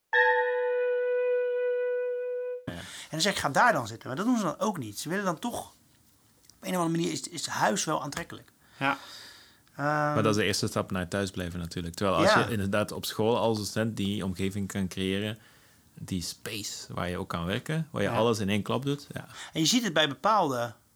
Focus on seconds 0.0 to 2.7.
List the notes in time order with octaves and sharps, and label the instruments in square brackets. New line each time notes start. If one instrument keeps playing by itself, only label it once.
[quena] B4 [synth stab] A5 G#6 A#6